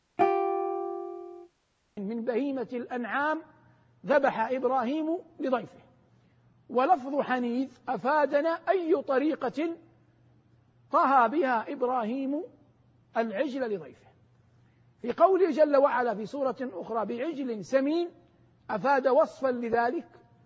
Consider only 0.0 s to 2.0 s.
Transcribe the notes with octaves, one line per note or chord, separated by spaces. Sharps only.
F4 G4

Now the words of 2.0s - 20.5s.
من بهيمة الأنعام ذبح إبراهيم لضيفه. ولفظ حنيذ أفادنا أي طريقة طهى بها إبراهيم العجل لضيفه. في قوله جل وعلا في سورة أخرى بعجل سمين أفاد وصفا لذلك